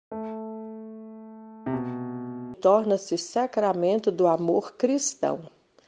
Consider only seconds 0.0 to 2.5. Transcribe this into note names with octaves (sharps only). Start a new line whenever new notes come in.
A3
C3
B2